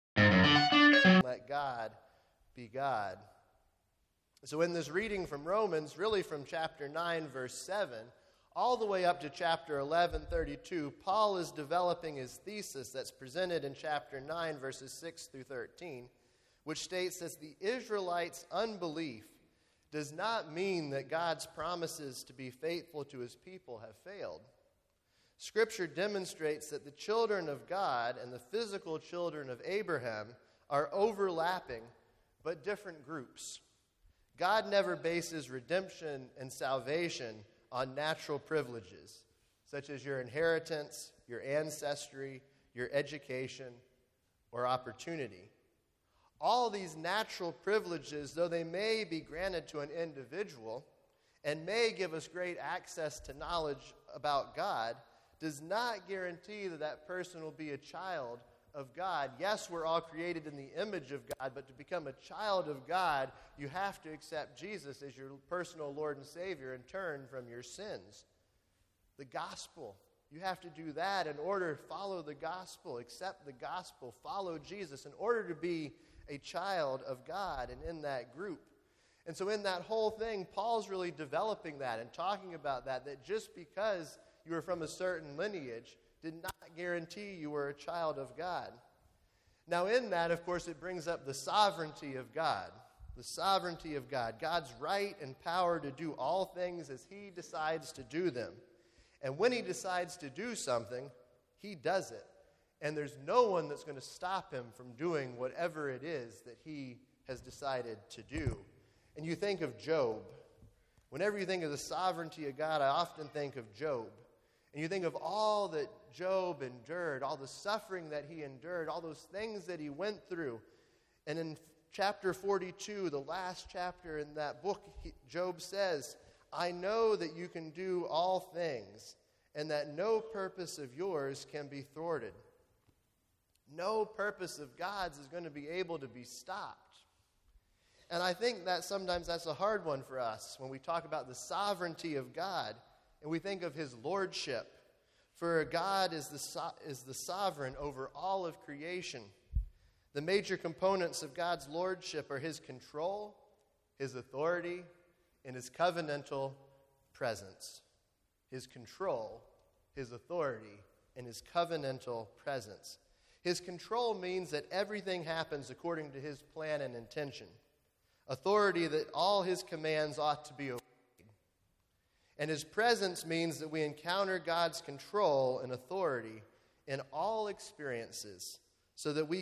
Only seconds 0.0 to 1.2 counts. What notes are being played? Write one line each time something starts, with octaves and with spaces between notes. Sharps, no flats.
G#2
F#2
D3
F#5
D4
C#5
F#3